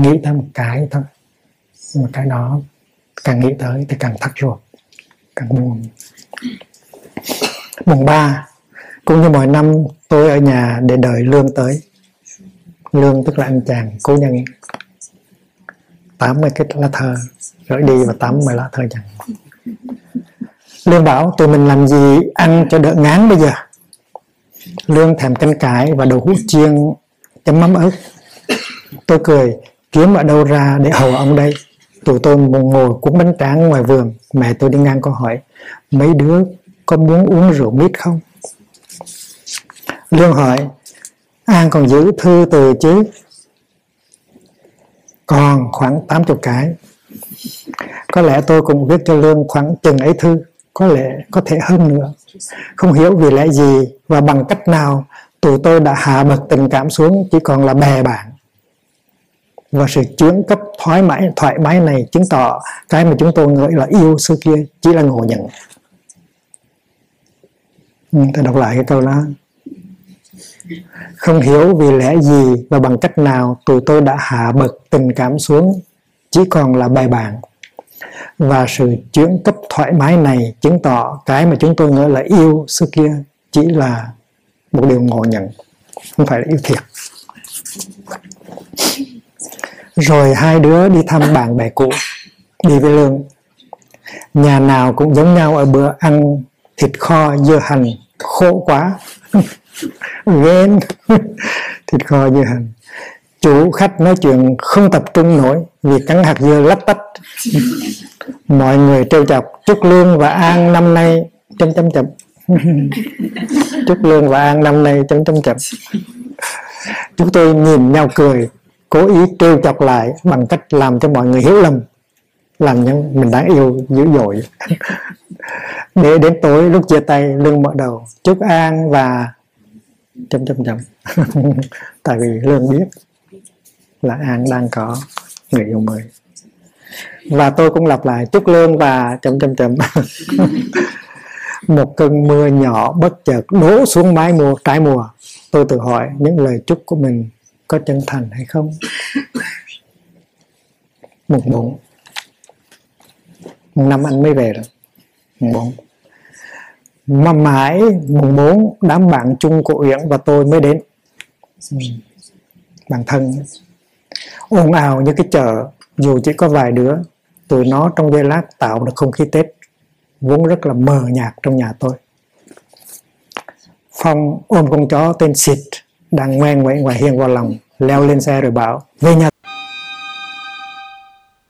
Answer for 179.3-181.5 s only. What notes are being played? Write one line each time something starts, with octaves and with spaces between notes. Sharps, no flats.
G5 D#6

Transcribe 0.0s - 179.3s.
nghĩ tới một cái thôi. Một cái đó càng nghĩ tới thì càng thắt ruột, càng buồn. Mùng ba, cũng như mọi năm, tôi ở nhà để đợi lương tới. Lương tức là anh chàng, cố nhân. 80 cái lá thơ. Gửi đi và 80 lá thơ chẳng. Lương bảo, tụi mình làm gì ăn cho đỡ ngán bây giờ? Lương thèm canh cải và đồ hũ chiên chấm mắm ớt. Tôi cười, kiếm ở đâu ra để hầu ông đây? Tụi tôi ngồi cuốn bánh tráng ngoài vườn. Mẹ tôi đi ngang câu hỏi, Mấy đứa có muốn uống rượu mít không? Lương hỏi, An còn giữ thư từ chứ? Còn khoảng 80 cái. Có lẽ tôi cũng viết cho lương khoảng chừng ấy thư có lẽ có thể hơn nữa. Không hiểu vì lẽ gì và bằng cách nào tụi tôi đã hạ bậc tình cảm xuống chỉ còn là bè bạn. Và sự chuyển cấp thoải mái thoải mái này chứng tỏ cái mà chúng tôi gọi là yêu xưa kia chỉ là ngộ nhận. Ừ, tôi đọc lại cái câu đó không hiểu vì lẽ gì và bằng cách nào tụi tôi đã hạ bậc tình cảm xuống, chỉ còn là bài bản. Và sự chuyển cấp thoải mái này chứng tỏ cái mà chúng tôi ngỡ là yêu xưa kia chỉ là một điều ngộ nhận, không phải là yêu thiệt. Rồi hai đứa đi thăm bạn bè cũ, đi với lương. Nhà nào cũng giống nhau ở bữa ăn thịt kho dưa hành khổ quá. ghen. Thịt kho dưa hành chủ khách nói chuyện không tập trung nổi vì cắn hạt dưa lách tách mọi người trêu chọc, chúc lương và an năm nay chấm chấm chấm. Chúc lương và an năm nay chấm chấm chấm. Chúng tôi nhìn nhau cười, cố ý trêu chọc lại bằng cách làm cho mọi người hiểu lầm, làm những mình đáng yêu dữ dội. Để đến tối, lúc chia tay, lương mở đầu, chúc an và chấm chấm chấm. Tại vì lương biết là an đang có người yêu mới. Và tôi cũng lặp lại, chúc lương và chấm chấm chấm. Một cơn mưa nhỏ bất chợt đổ xuống mái mùa trái mùa. Tôi tự hỏi những lời chúc của mình có chân thành hay không? Mùng bốn. Mùng năm anh mới về rồi. Mùng bốn mà mãi mùng muốn đám bạn chung của Uyển và tôi mới đến. Bản bạn thân. Ồn ào như cái chợ, dù chỉ có vài đứa, tụi nó trong giây lát tạo được không khí Tết vốn rất là mờ nhạt trong nhà tôi. Phong ôm con chó tên Xịt đang ngoan ngoãn ngoài hiên vào lòng, leo lên xe rồi bảo, về nhà